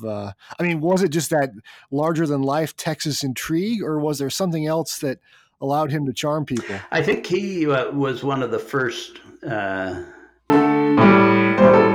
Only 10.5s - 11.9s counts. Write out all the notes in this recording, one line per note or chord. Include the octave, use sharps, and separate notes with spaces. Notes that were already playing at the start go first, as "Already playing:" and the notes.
Already playing: D3 A3 A4
A2 G3
A2 G3 C5
A4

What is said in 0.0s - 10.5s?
Uh, I mean, was it just that larger than life Texas intrigue, or was there something else that allowed him to charm people? I think he uh, was one of the first. Uh,